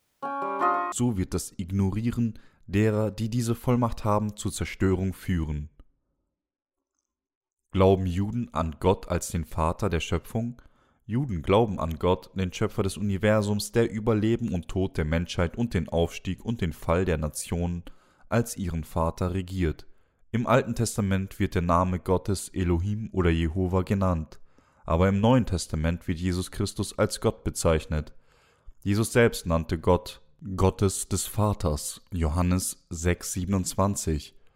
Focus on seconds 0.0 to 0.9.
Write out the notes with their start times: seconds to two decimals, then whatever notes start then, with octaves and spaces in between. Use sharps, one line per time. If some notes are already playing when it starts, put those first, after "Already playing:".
0.22 C#4 G5
0.42 G3
0.59 D4 F4 D#5
0.74 C#6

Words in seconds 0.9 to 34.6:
so wird das Ignorieren derer, die diese Vollmacht haben, zur Zerstörung führen. Glauben Juden an Gott als den Vater der Schöpfung? Juden glauben an Gott, den Schöpfer des Universums, der über Leben und Tod der Menschheit und den Aufstieg und den Fall der Nationen als ihren Vater regiert. Im Alten Testament wird der Name Gottes Elohim oder Jehova genannt, aber im Neuen Testament wird Jesus Christus als Gott bezeichnet. Jesus selbst nannte Gott Gottes des Vaters, Johannes 6,27.